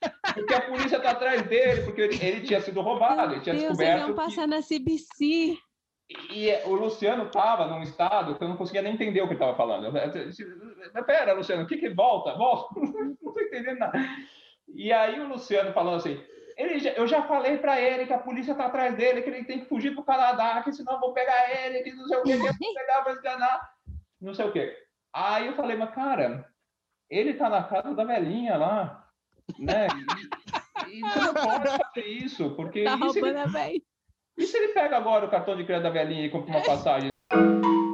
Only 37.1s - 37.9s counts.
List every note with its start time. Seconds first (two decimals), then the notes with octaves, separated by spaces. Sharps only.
37.31 F#3 G#3 E4 A4 B4 F#5
37.63 E4 A#5 B5